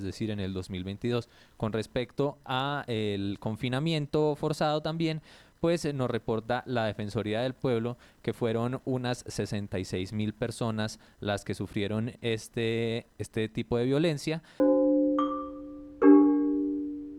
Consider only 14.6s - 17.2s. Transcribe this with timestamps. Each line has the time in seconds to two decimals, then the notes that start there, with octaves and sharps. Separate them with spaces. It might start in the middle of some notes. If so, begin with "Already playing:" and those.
Already playing: D4 F#4 C5
15.19 D6
16.02 D4 G4 A#4